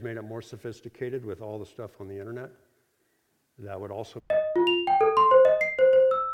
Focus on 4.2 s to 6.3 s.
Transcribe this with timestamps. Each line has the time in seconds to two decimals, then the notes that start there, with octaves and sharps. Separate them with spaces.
4.30 D#5
4.56 F4
4.67 F7
4.87 G5
5.01 A4
5.17 C6
5.31 C5
5.45 D#5
5.61 C7
5.79 C5
5.93 C5
6.11 E6